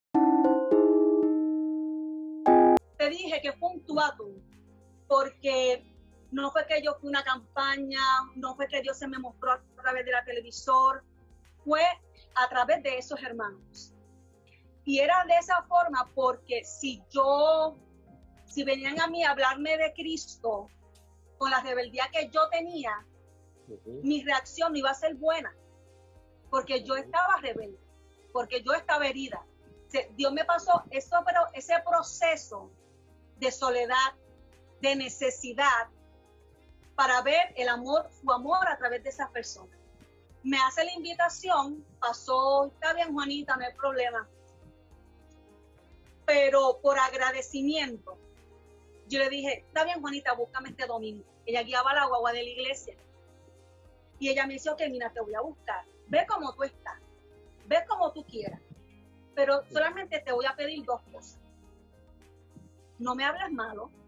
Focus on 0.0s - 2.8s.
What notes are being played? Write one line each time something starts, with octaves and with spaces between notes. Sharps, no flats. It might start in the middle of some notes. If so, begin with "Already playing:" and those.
C#4 D#4 E4 F#5 A5
C5
D#4 E4 G#4
D#4
C4 F4 G#4 D#5 G5 G#5